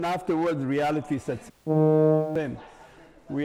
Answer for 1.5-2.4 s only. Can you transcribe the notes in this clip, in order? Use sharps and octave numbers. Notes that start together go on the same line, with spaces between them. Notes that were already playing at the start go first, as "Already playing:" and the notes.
D#3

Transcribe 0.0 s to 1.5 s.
afterwards, reality sets